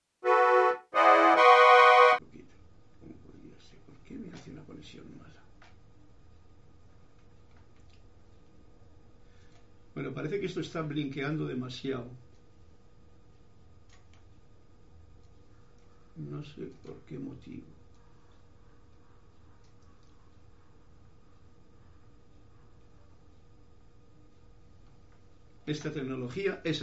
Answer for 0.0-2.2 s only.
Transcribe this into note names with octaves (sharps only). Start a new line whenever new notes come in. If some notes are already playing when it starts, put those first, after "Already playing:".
F#4 A4 B4
E4 G#4 C5 D5 D#5 F#5
B4 D#5 F#5 G5 C6 C#6